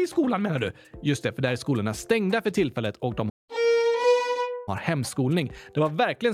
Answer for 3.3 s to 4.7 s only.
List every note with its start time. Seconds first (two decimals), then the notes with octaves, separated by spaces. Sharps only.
3.52 A#4
3.98 B4